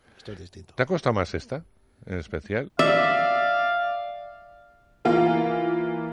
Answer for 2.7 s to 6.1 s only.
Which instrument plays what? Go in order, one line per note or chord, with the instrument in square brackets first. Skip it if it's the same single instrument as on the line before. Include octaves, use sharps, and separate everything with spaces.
[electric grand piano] D5 [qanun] E5 [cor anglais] F5
[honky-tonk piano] E3 A#3 F4